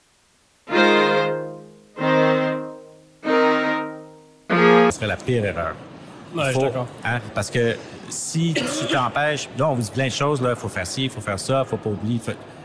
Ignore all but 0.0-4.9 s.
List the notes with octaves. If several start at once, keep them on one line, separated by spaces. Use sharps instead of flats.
D#3 G#3 F4 C5
D#3 C4 D#4 C5
D#3 C4 D#4 A#4
F3 A#3 G#4